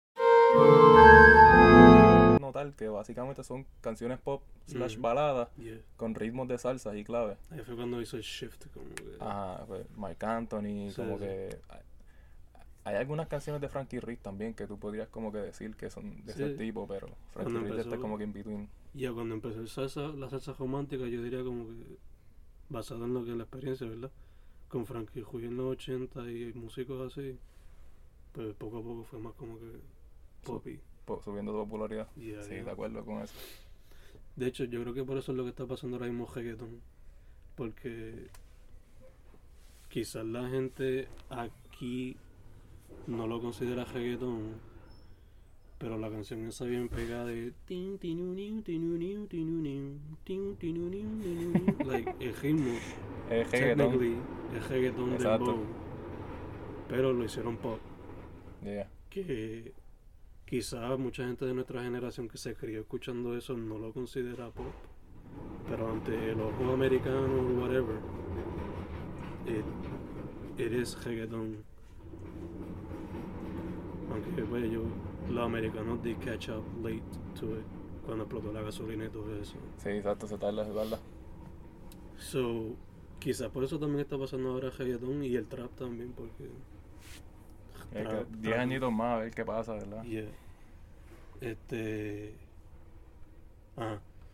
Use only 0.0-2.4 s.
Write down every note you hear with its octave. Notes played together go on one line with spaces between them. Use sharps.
A#4 C5
D3 E3 A#3 A4 C6 D6
D2 A5 G6 G#6
A1 F3 A3 B3 G#4 D#6